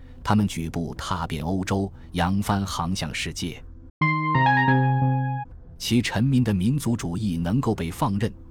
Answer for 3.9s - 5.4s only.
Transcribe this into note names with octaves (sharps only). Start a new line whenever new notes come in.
D#3 C6
C3 A#5
G#5
A#5
C3 G#5
C3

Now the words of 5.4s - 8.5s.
其臣民的民族主义能够被放任，